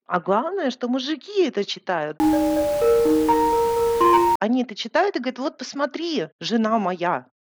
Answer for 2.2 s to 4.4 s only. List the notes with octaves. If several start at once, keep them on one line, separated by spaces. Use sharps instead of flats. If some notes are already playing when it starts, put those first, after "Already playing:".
Already playing: D#4 G#5
D5
D5
A#4
D#4
A#4 A#5
A#4
A#4
F4 C6
A#5